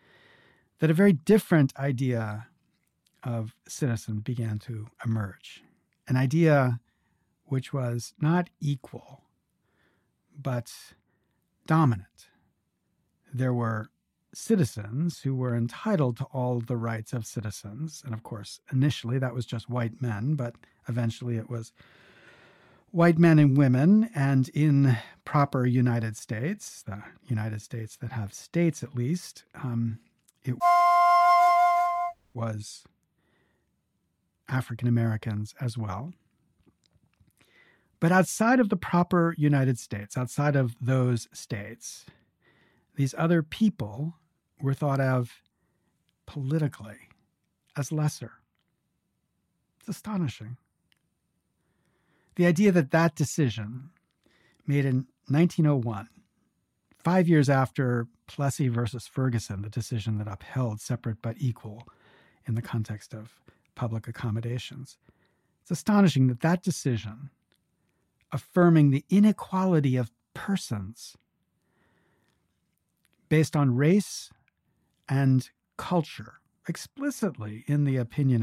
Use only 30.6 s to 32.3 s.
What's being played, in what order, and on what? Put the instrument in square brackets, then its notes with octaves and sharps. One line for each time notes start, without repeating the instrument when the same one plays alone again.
[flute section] F5 C6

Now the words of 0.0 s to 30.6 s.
That a very different idea of citizens began to emerge. An idea which was not equal, but dominant. There were citizens who were entitled to all the rights of citizens. And of course, initially that was just white men, but eventually it was white men and women. And in proper United States, the United States that have states at least, um, it